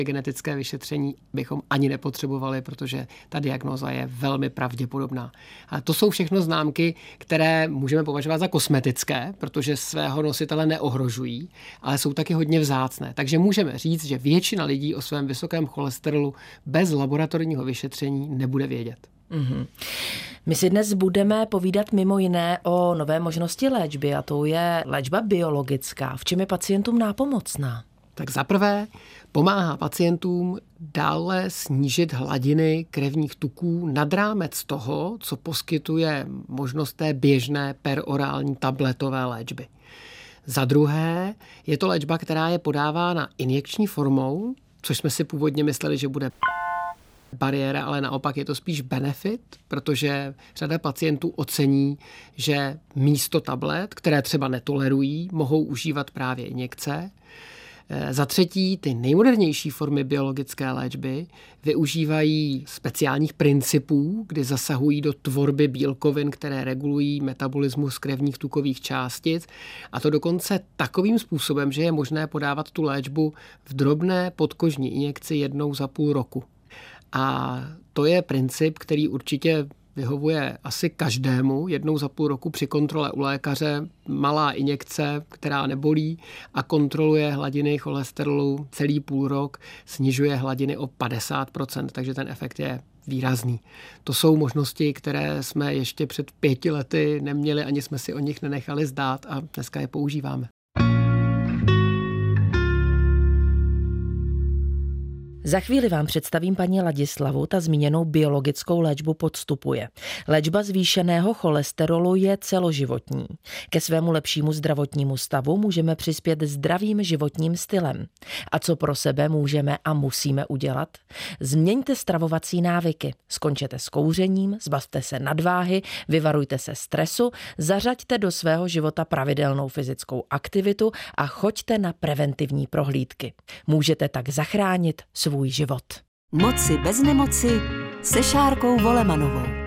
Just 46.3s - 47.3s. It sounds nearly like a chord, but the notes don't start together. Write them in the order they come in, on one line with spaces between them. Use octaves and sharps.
C6 F#6 F5 A5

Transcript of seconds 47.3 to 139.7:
bariéra, ale naopak je to spíš benefit, protože řada pacientů ocení, že místo tablet, které třeba netolerují, mohou užívat právě injekce. Eh, za třetí, ty nejmodernější formy biologické léčby využívají speciálních principů, kdy zasahují do tvorby bílkovin, které regulují metabolismus krevních tukových částic a to dokonce takovým způsobem, že je možné podávat tu léčbu v drobné podkožní injekci jednou za půl roku. A to je princip, který určitě vyhovuje asi každému jednou za půl roku při kontrole u lékaře malá injekce, která nebolí a kontroluje hladiny cholesterolu celý půl rok, snižuje hladiny o 50%, takže ten efekt je výrazný. To jsou možnosti, které jsme ještě před pěti lety neměli, ani jsme si o nich nenechali zdát a dneska je používáme. Za chvíli vám představím paní Ladislavu, ta zmíněnou biologickou léčbu podstupuje. Léčba zvýšeného cholesterolu je celoživotní. Ke svému lepšímu zdravotnímu stavu můžeme přispět zdravým životním stylem. A co pro sebe můžeme a musíme udělat? Změňte stravovací návyky, skončete s kouřením, zbavte se nadváhy, vyvarujte se stresu, zařaďte do svého života pravidelnou fyzickou aktivitu a choďte na preventivní prohlídky. Můžete tak zachránit svůj svůj život. Moci bez nemoci se Šárkou Volemanovou.